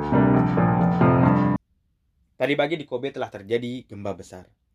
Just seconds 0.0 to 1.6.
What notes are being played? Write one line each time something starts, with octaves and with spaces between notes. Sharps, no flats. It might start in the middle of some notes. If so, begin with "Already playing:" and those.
Already playing: D2
C3 G3 A#3 D4
A#1
A#2 F3
F1
F2 C3 F3
G2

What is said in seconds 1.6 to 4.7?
Tadi pagi di Kobe telah terjadi gempa besar.